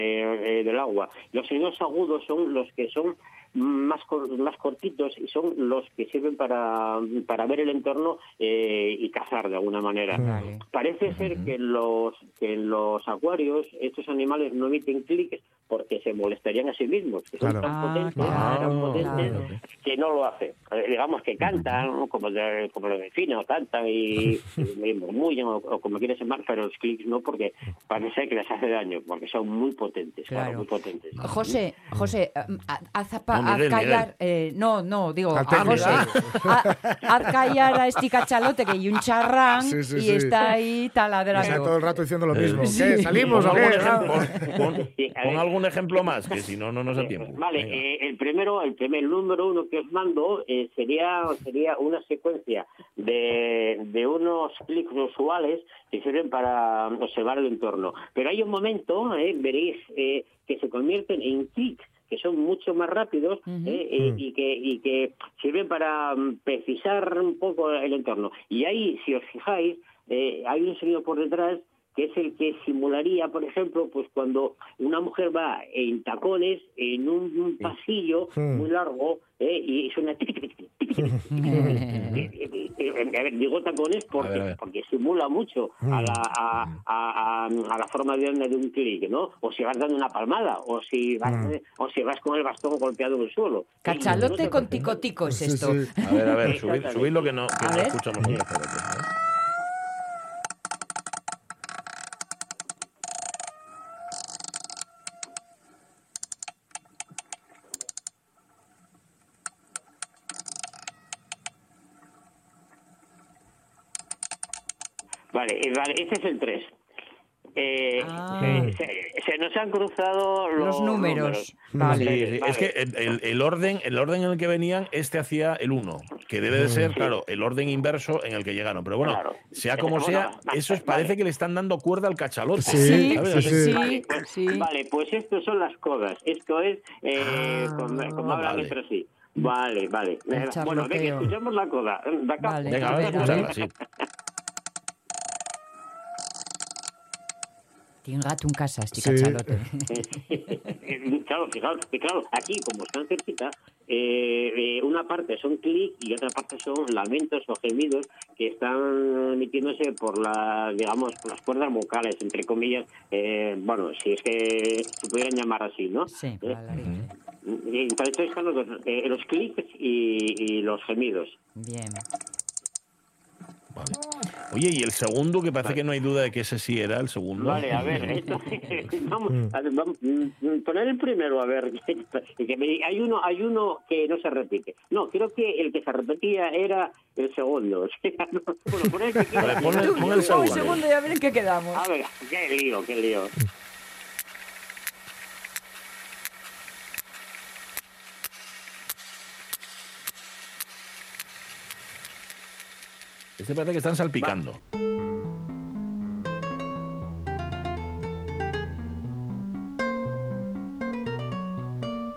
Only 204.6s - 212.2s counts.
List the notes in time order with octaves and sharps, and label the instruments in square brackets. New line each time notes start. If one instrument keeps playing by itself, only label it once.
[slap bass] G#3 [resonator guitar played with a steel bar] A4
[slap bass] G2
E3
C4
G#3
G2
[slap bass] E3 [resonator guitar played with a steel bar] C5
[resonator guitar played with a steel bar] C#5
[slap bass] C4
[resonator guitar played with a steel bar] C#5
[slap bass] E3
E2
[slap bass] C#3 [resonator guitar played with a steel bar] G4
[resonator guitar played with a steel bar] F4
[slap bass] E2 [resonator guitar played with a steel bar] F4
[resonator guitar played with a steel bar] F4
[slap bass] E3 [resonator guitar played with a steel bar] A4
[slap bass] E2 [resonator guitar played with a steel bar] A4
[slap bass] C#3 [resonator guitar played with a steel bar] A4
[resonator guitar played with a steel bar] G4
[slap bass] E2 [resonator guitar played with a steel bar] G#4
[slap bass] A#3
B2
G3
C#4
[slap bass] A#3 [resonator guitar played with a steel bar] C5
[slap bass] B2
G3
C#4
[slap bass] A#3 [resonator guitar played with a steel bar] C5
[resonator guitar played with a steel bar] B4
[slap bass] B2 [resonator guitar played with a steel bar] A#4
[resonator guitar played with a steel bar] D5
[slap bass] F#3 [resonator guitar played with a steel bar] C#5
[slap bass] B2
[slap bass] A#3 [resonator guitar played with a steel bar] D5